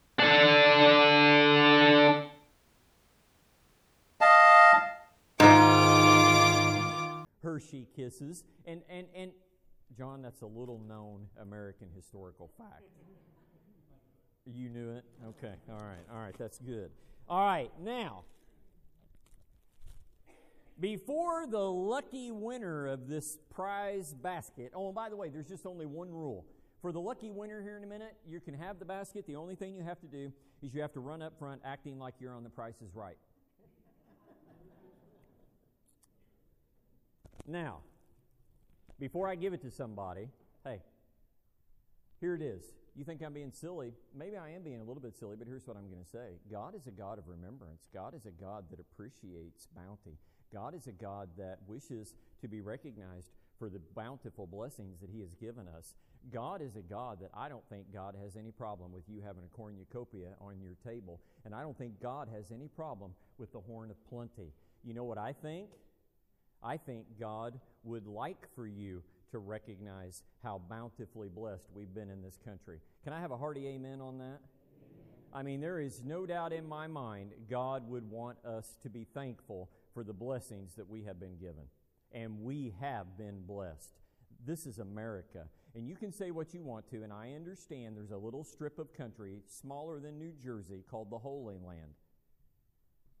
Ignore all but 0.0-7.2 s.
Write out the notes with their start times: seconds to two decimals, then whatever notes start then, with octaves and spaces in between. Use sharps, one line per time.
0.20 D4 A4
4.21 D#5 F5 A5
5.40 G#2 D#3 F4 D6